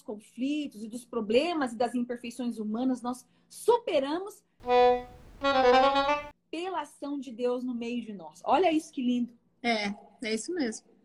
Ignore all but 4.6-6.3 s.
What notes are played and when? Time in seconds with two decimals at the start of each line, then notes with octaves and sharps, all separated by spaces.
4.66 B3
5.43 C#4
5.53 C4
5.63 B3
5.72 C4
5.82 C#4
5.95 C#4
6.08 D4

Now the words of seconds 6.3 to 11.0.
pela ação de Deus no meio de nós. Olha isso que lindo. É, é isso mesmo.